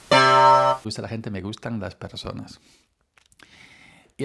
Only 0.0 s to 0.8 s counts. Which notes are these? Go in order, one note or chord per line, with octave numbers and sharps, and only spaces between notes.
C3 D5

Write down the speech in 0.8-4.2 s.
gusta la gente, me gustan las personas. Y